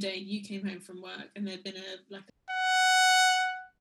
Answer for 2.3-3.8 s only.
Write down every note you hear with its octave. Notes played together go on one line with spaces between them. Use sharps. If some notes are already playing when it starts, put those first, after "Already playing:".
F#5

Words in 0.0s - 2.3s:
day you came home from work and there'd been a like